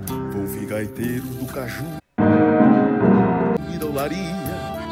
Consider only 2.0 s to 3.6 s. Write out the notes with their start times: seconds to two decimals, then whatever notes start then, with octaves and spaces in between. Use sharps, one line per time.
2.18 G#2 D#3 A#3 D#4
2.59 C#3 G#3 C4
3.00 C2 C3 F3 A#3
3.41 A#3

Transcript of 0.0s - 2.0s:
Gaiteiro do caju